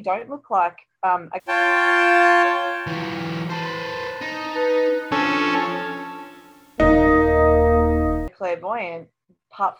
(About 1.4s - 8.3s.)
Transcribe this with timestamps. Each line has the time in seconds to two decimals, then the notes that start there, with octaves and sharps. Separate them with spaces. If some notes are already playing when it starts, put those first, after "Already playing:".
1.48 F4 C#5 G5 A5
2.87 E3 F#3
3.50 B4 C5 A5
4.22 D#4
4.55 B4
5.12 F3 C#4 D4 A4
6.80 D#1 D#2 A#3 D#4